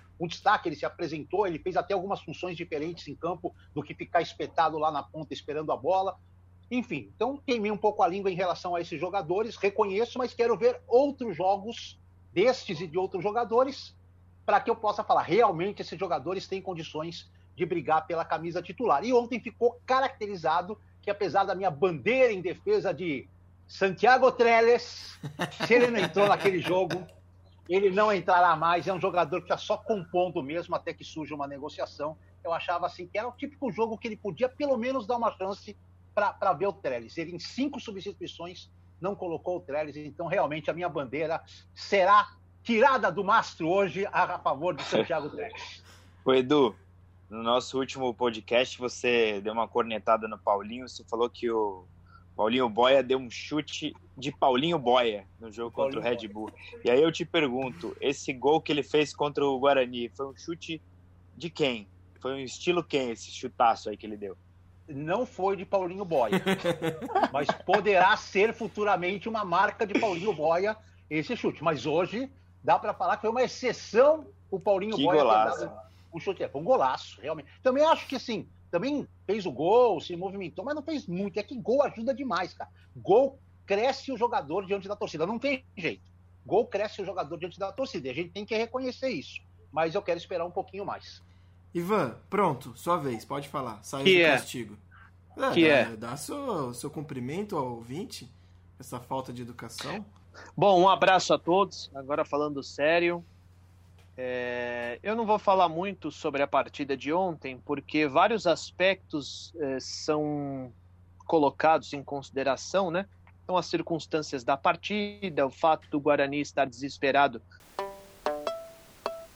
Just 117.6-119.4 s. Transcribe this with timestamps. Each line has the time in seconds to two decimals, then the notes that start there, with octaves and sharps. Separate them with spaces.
117.79 G3
118.26 D3
118.47 E5
119.06 E5